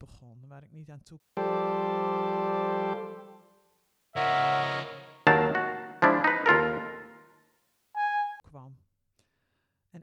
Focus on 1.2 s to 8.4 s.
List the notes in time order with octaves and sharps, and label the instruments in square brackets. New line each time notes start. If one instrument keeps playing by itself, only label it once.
[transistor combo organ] F3 G3 G4 A4 C5 D5
[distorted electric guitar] C#3 F3 [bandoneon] A#4 C#5 D#5 [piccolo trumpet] E5 [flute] F#5
[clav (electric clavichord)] D#2 D#3 F#3 A#4 F5 A5
F#4
F3 G#3 D4 E4
D#4 B4
D#2 F4 A4 A#4
[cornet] G#5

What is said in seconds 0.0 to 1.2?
begon, waar ik niet aan toe